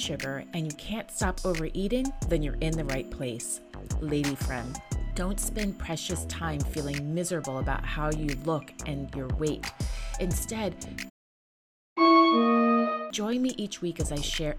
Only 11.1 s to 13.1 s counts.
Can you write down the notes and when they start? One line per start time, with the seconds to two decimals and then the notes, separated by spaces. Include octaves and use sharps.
11.98 E4 C#6
12.33 A#3 D#5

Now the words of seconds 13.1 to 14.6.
join me each week as I share